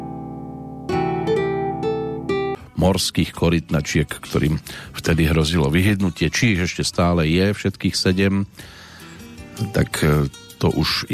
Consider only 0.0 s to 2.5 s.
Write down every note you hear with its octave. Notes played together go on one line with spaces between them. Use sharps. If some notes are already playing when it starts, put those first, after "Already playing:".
Already playing: D2 C3 E3
D2 C3 E3 F#4
A4
G4
A4
G4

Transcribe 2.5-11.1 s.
morských korytnačiek, ktorým vtedy hrozilo vyhydnutie. Či ešte stále je všetkých sedem, tak e, to už